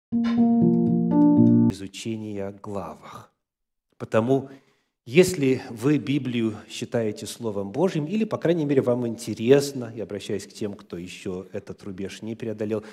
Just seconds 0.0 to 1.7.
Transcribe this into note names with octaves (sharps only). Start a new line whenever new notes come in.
A#3
A#3
F3
F3
D4
A#2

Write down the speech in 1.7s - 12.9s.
изучения главах. Потому если вы Библию считаете Словом Божьим, или, по крайней мере, вам интересно, я обращаюсь к тем, кто еще этот рубеж не преодолел,